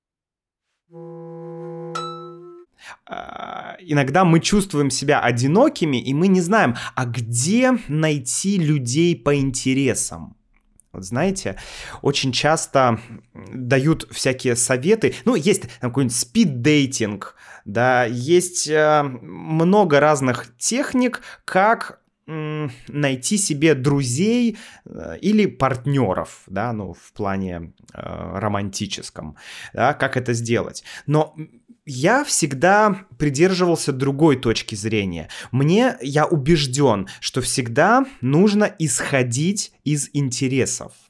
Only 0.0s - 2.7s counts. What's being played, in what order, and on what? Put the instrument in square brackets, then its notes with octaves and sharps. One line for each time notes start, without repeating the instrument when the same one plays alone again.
[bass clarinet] E3 [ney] F4
[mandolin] E6